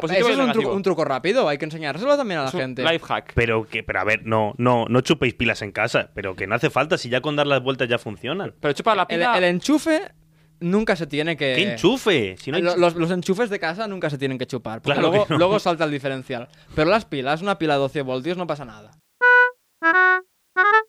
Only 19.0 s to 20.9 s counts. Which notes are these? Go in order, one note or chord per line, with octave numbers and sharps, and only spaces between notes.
B4
E4
F#4
F#4
G#4
A4